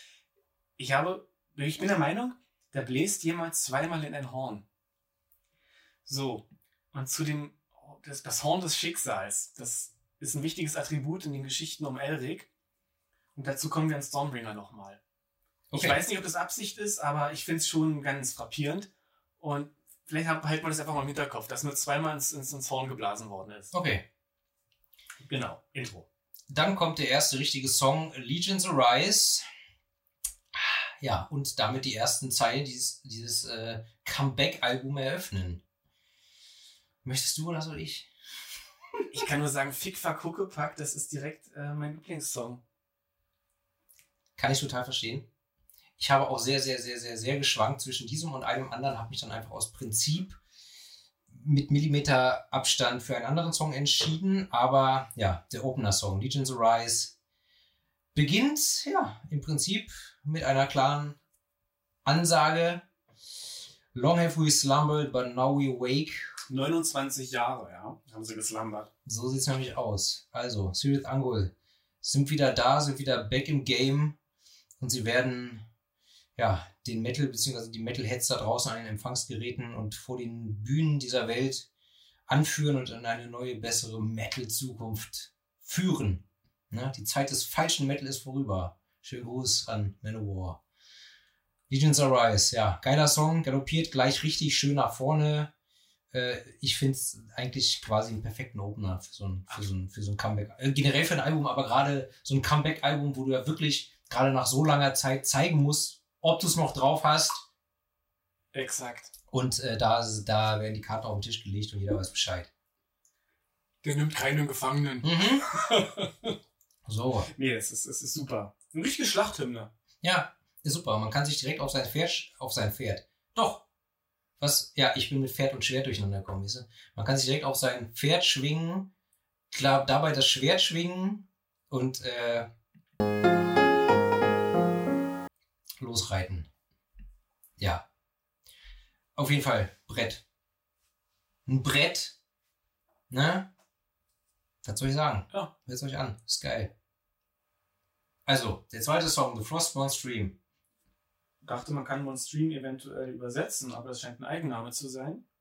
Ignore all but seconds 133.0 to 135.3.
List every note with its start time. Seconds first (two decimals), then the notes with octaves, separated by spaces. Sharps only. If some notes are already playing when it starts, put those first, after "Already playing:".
Already playing: G#2 G#4
133.23 F3 F4
133.56 C#4 G#4
133.88 G#2 A#4
134.12 A#4
134.21 G#2 G#4
134.54 F3
134.87 C#4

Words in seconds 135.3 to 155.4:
losreiten. Ja. Auf jeden Fall, Brett. Ein Brett. Ne? Was soll ich sagen? Ja. Hört's euch an. Ist geil. Also, der zweite Song, The Frostborn Stream. Dachte, man kann Monstream eventuell übersetzen, aber das scheint ein Eigenname zu sein.